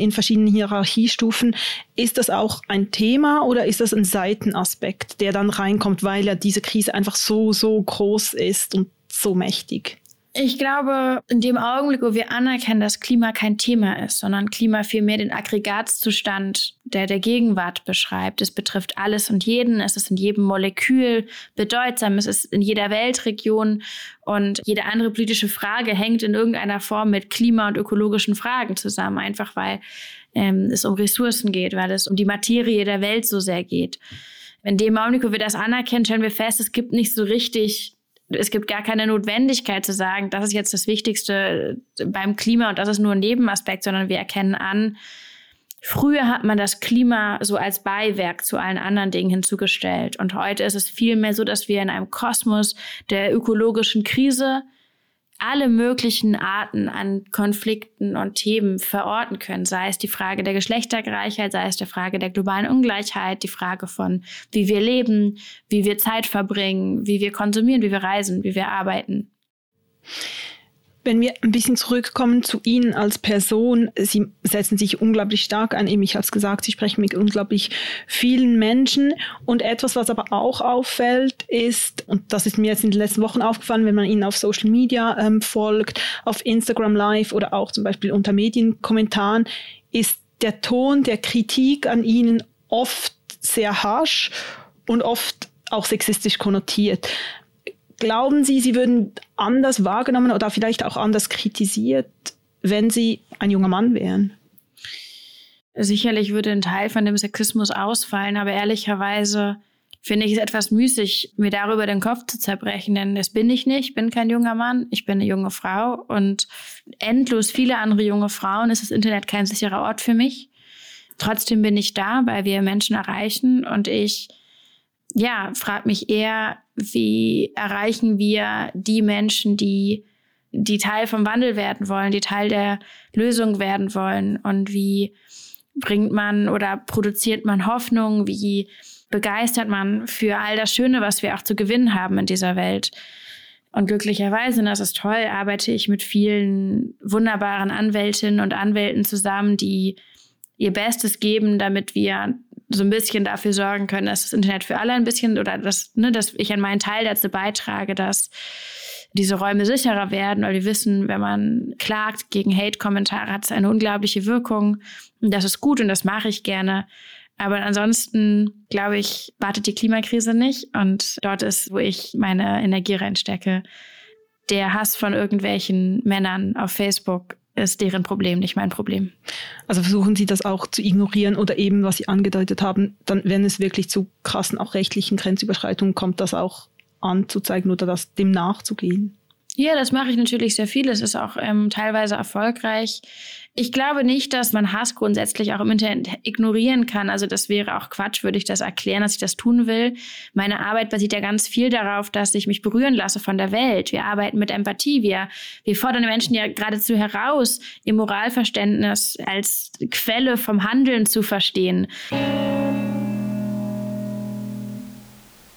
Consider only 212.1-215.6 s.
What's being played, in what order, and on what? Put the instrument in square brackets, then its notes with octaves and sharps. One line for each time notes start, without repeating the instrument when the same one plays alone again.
[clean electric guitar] B2 G#3 D4 [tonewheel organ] C#4